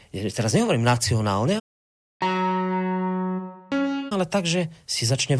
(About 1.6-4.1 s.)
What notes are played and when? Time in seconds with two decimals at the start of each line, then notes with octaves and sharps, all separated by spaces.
2.22 F#3 A#5
3.72 C#4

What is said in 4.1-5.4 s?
ale tak, že si začne